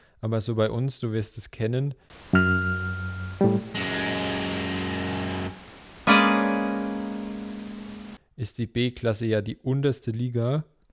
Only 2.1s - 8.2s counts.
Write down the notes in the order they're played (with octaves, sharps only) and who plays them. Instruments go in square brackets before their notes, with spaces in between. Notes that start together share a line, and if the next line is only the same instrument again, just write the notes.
[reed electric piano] F#2 F6
A2 G3
[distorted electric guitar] F#2 G#3
[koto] G#3 A#3 C#4 B4 D5 D#5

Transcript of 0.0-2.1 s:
aber so bei uns, du wirst es kennen,